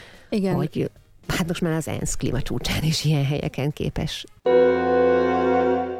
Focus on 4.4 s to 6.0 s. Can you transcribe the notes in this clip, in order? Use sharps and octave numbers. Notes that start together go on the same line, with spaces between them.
F2 F#4 B4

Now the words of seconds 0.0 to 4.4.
Igen. hogy hát most már az ENSZ klímacsúcsán is ilyen helyeken képes